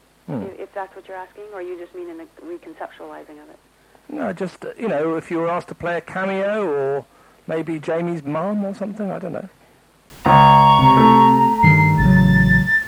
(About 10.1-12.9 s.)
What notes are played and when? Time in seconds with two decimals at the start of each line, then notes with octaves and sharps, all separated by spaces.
10.26 C#2 A#5 C#6
10.79 C3
10.97 A3
11.63 G2 D#3 G3 C7
11.98 A1 C#3 F#3 A6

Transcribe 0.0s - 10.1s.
Hmm. if that's what you're asking, or you just mean in the reconceptualizing of it. No, just, uh, you know, if you were asked to play a cameo, or maybe Jaime's mum or something, I don't know.